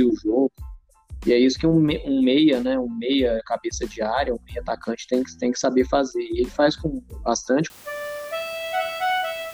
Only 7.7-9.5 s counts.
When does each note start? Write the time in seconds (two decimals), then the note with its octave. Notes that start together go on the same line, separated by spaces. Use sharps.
7.86 D5
8.32 E5
8.73 F#5
8.78 E5
9.00 F#5
9.23 E5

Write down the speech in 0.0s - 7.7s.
o jogo. E é isso que um, um meia, né, um meia cabeça de área, um meia atacante tem que, tem que saber fazer. E ele faz com bastante